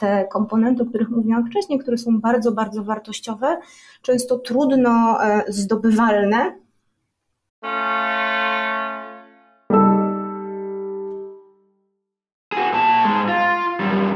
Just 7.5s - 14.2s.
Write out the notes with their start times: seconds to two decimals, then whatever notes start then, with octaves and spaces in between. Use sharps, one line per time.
7.64 A3 C#4 F4
9.70 G3 D#4 A4 E6
12.52 F#4 G#4
12.73 A#2 A5
13.05 G#2 G#3
13.28 F4
13.80 F#2 G3